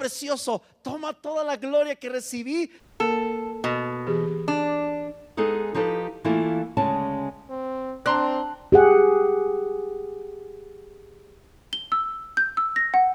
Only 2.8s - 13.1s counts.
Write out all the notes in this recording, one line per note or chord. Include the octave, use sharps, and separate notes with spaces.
A#3 A4 A#4
B2
E3 G4 G#4
D4
G#3 B3 D#4 G#4 A4
F3 D#4 G4 A4 B4
E3 A3 A#3 E4 F4
D2 C#3 G#3 C#4 A5
C4
C4 D4 A#5 C6 F#6
G4 G#4 F#5
G7
E6
G6
E6
A#6
F#5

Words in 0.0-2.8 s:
precioso, toma toda la gloria que recibí,